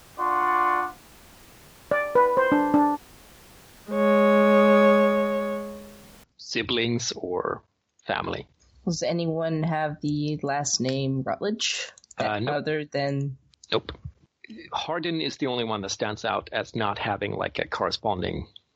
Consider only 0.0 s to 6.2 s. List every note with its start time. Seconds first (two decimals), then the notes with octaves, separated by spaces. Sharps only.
0.19 D4 F4 D5 F#5 C6 C#6
1.91 D5
2.15 B4
2.37 C5
2.52 D4
2.74 D4
3.91 G#3 C#5